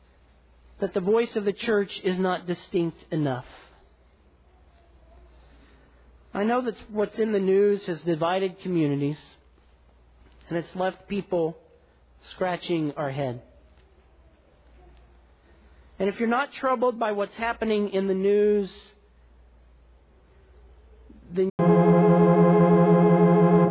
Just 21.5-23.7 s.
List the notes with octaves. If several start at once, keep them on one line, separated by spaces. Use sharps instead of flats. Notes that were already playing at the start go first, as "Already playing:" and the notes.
E3 F3 G#4 C5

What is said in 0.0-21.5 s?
that the voice of the church is not distinct enough. I know that what's in the news has divided communities, and it's left people scratching our head. And if you're not troubled by what's happening in the news, then